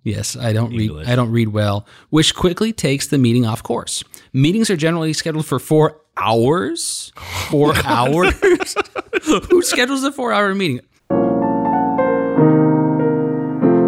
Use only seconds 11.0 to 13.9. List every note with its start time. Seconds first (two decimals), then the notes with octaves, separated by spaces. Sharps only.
11.10 C2 A#2 F3 A#3 C#4 C#5
11.42 A5
11.65 A5
11.73 F#5
11.98 C5
12.05 A#4
12.36 C3 D#3 A#3 D#4
12.99 A#4
13.62 C3 F3 A3 C4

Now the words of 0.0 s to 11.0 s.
Yes, I don't English. read. I don't read well, which quickly takes the meeting off course. Meetings are generally scheduled for four hours. Four hours. Who schedules a four-hour meeting?